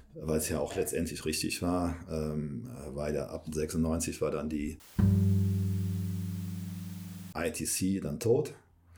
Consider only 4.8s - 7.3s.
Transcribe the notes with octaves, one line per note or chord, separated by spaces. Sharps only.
G2 F3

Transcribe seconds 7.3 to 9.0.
ITC dann tot